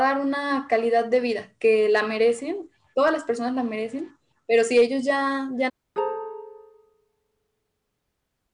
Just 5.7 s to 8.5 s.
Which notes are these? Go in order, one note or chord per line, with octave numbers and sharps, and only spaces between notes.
G#4 A4 C5 A#5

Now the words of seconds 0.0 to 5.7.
dar una calidad de vida que la merecen, todas las personas la merecen, pero si ellos ya, ya